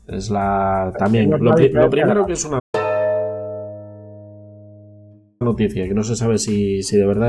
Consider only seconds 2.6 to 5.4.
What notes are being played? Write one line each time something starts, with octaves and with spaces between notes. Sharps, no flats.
G#2 A4 D#5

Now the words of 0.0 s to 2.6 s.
es la. También, lo, primero que es una